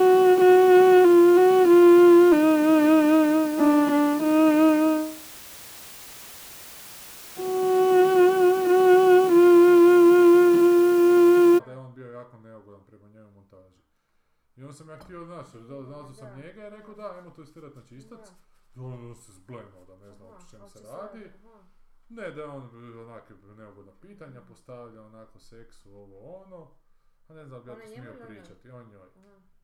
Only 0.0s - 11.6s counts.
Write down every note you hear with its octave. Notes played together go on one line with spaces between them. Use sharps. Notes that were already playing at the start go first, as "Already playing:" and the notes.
Already playing: F#4
F#4
F4
F#4
F4
D#4
D4
D4
D#4
F#4
F#4
F4
F4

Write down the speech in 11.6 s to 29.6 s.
Da. da je on bio jako neugodan prema njoj u montaži. I onda sam ja htio, znaš, da- nazvao sam njega i rekao da, ajmo to istirati na čistac. ono se zblenuo da ne znam Aha, o čemu se radi. Ne, da je on onake neugodna pitanja postavlja, onako seksu, ovo ono. A ne znam, bi ja to smio pričati, on njoj.